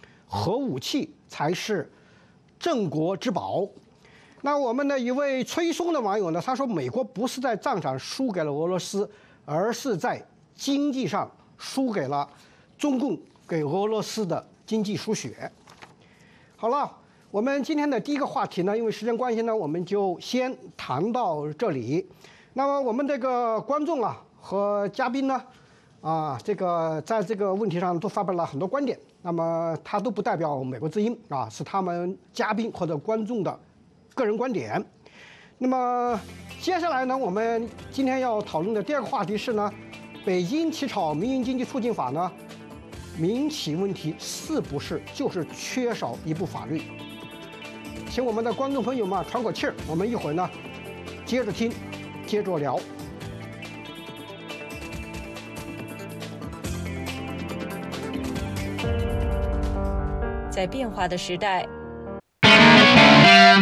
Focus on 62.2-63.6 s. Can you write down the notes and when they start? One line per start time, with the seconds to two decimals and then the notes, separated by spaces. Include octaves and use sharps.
62.44 G#3 A3 C#4
62.60 D#3 A#3
62.77 B3 C#5
62.96 D3 A3 C#4 F4
63.24 G3 F5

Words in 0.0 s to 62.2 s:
核武器才是镇国之宝。那我们的一位崔松的网友呢？他说，美国不是在战场输给了俄罗斯，而是在经济上输给了中共给俄罗斯的经济输血。好了，我们今天的第一个话题呢，因为时间关系呢，我们就先谈到这里。那么我们这个观众啊。和嘉宾呢，啊，这个在这个问题上都发表了很多观点。那么他都不代表美国之音啊，是他们嘉宾或者观众的个人观点。那么接下来呢，我们今天要讨论的第二个话题是呢，北京起草民营经济促进法呢，民企问题是不是就是缺少一部法律？请我们的观众朋友们喘口气儿，我们一会儿呢接着听，接着聊。在变化的时代，